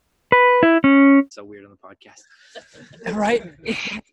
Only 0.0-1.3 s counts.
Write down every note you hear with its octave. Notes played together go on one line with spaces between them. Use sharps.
B4
E4
C#4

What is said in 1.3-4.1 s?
so weird on the podcast, right? It,